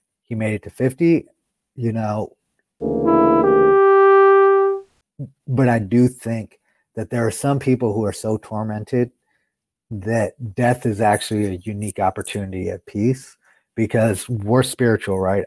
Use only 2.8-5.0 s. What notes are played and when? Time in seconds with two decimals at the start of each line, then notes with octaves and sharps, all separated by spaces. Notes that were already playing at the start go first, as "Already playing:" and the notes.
Already playing: D2 C#3 E3 A#3
3.05 E4
3.42 G4